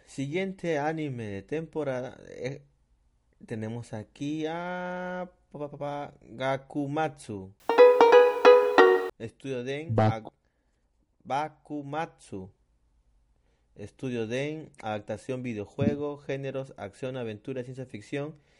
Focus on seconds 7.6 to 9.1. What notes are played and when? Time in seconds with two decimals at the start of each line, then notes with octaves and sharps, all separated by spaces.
7.69 A#4
7.78 G#4 B4
8.01 A#4
8.12 G#4 B4
8.45 G#4 B4
8.78 F#4 A#4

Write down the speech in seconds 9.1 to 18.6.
estudio a- Bakumatsu, estudio Den, adaptación videojuego, géneros, acción, aventura, ciencia ficción,